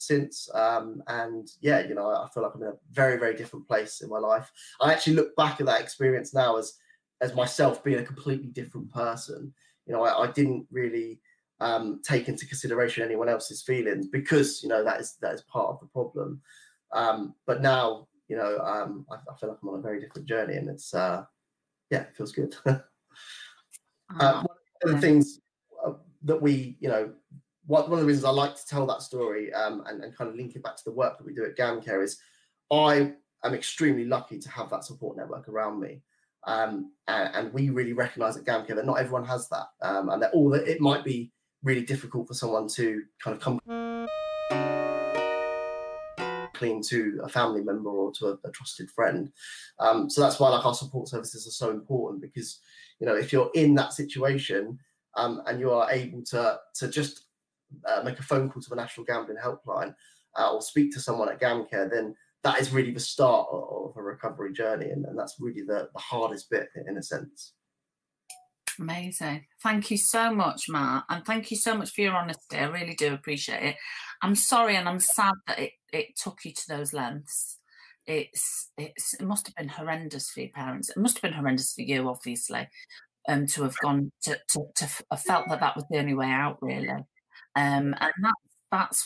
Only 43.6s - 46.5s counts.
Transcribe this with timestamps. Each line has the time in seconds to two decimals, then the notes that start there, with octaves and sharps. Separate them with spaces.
43.69 A#3
44.07 D#5
44.50 C#3 D4 F#4
45.15 F#4 A#4
46.18 F3 F#4 B4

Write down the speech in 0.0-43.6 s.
since um, and yeah, you know, I feel like I'm in a very, very different place in my life. I actually look back at that experience now as as myself being a completely different person. You know, I, I didn't really um, take into consideration anyone else's feelings because you know that is that is part of the problem. Um, but now you know, um, I, I, feel like I'm on a very different journey, and it's uh, yeah, it feels good. uh, one of the things uh, that we, you know, one, one of the reasons I like to tell that story um, and, and kind of link it back to the work that we do at GamCare is I am extremely lucky to have that support network around me. Um, and, and, we really recognize at GamCare that not everyone has that, um, and that all that it might be really difficult for someone to kind of come